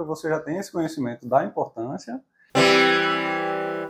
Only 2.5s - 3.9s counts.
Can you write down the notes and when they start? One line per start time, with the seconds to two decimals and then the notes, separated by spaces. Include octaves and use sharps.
2.55 E3 G3 C4